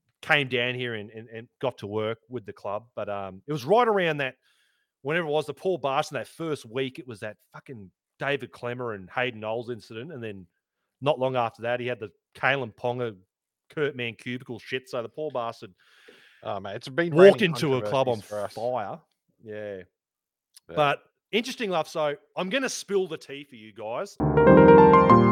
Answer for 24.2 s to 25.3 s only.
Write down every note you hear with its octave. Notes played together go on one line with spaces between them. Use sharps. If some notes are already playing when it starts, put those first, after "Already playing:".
Already playing: D2 C3 D#3
A#4
F2 D#3 G3 C5
A#4
A#4
A5
C6
A#2 G3 C6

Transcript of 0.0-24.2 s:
came down here and, and, and got to work with the club. But um it was right around that whenever it was the Paul Barson that first week, it was that fucking David Klemmer and Hayden Knowles incident. And then not long after that, he had the Kalyn Ponga Kurt Mann cubicle shit. So the poor Bastard Oh, mate. It's been walked into a club on controversies for us. fire. Yeah. Yeah. But interesting love. So I'm going to spill the tea for you guys.